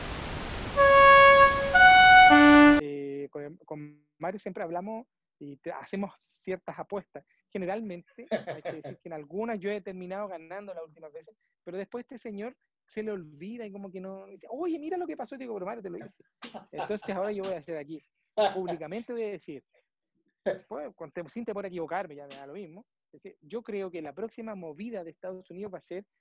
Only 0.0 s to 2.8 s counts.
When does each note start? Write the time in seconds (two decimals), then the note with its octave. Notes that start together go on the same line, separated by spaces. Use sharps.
0.78 C#5
1.75 F#5
2.30 D4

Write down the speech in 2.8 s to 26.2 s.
con, con, Mario siempre hablamos y hacemos ciertas apuestas. Generalmente, hay que decir que en algunas yo he terminado ganando las últimas veces, pero después este señor se le olvida y como que no dice, oye, mira lo que pasó, digo, pero Mario, te lo dije. Entonces ahora yo voy a hacer aquí, públicamente voy a decir, pues, sin temor a equivocarme, ya me da lo mismo, yo creo que la próxima movida de Estados Unidos va a ser